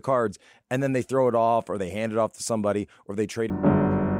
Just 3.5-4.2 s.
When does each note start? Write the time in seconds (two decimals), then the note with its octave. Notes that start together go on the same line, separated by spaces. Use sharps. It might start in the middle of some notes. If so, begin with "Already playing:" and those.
Already playing: G1 F#2 D3
3.63 G1 F#2 D3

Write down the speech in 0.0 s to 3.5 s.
cards. And then they throw it off or they hand it off to somebody or they trade